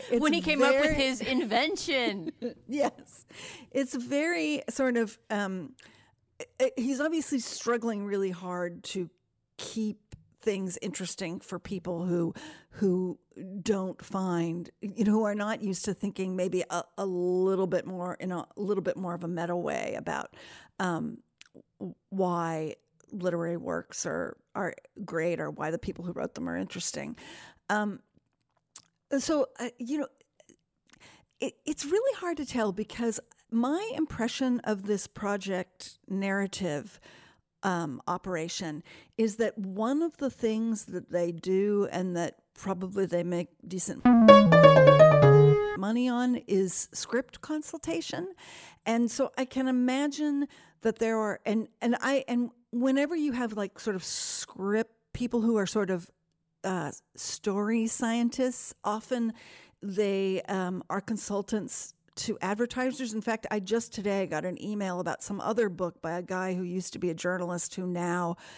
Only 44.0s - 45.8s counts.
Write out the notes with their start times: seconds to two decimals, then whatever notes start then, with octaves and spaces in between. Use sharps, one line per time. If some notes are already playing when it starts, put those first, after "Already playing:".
44.05 B3
44.13 A#3
44.21 A3
44.28 G#3 C#5
44.46 E3
44.52 D5
44.63 D#3 C#5
44.76 C5
44.82 D3
44.87 C#5
44.99 D#3 D#5
45.11 D3 D5
45.22 C#3 G#4
45.34 D3